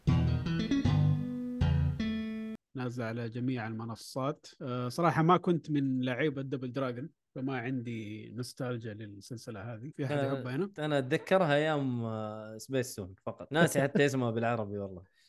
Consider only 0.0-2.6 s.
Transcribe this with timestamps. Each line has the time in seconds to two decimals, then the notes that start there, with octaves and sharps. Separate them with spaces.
0.07 E2 B2 E3
0.27 D#3
0.46 E3
0.59 A3
0.71 C#4
0.84 G2 D3 B3
1.61 E2 C#3
2.00 A3